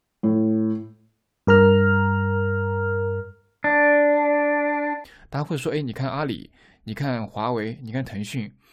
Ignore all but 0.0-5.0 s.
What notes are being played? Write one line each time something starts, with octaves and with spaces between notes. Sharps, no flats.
A2
G2 A#4 A#5 F6
D4